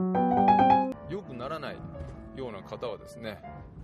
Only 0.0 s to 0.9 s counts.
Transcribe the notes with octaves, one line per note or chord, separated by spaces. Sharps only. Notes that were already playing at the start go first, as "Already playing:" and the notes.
Already playing: F#3
B3 G5
F#5
G3 G5
G#5
C4 G5
G#5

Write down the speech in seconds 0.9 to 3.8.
良くならないような方はですね